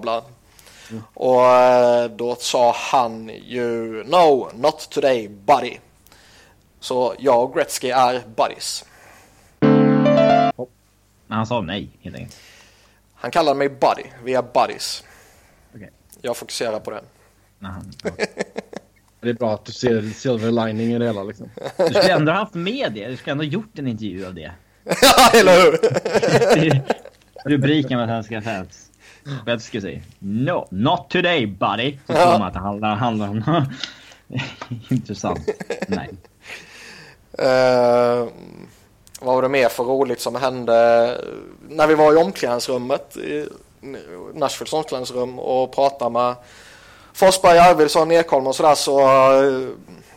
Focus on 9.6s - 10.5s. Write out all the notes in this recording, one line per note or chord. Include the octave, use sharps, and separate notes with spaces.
D3 A3 C4
D5
E5
F5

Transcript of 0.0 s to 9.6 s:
bla. Och eh, då sa han ju No, not today, buddy. Så jag och Gretzky är buddies.